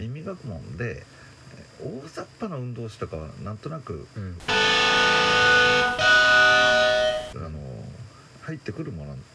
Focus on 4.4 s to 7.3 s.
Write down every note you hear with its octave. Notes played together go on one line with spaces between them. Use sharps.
B3 A4
D#5 F#5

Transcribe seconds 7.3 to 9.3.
あの入ってくるもの